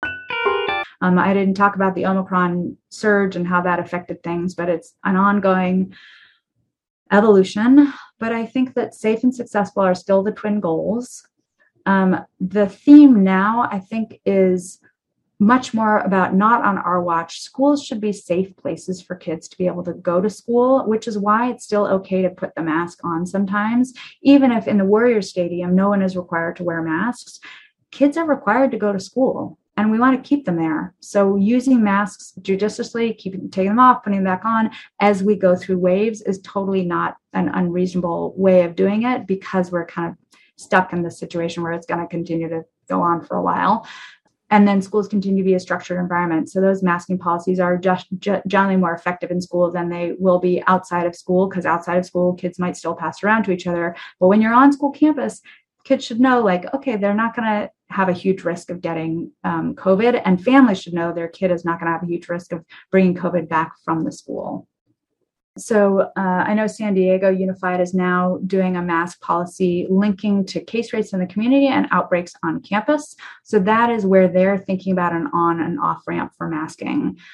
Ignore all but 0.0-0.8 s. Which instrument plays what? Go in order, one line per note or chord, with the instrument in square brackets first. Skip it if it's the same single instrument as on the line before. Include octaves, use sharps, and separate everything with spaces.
[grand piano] F#6 E7
[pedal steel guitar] A#4 B4
[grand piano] G4 G#4 C6
[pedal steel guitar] F4 D5 A5 [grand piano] G5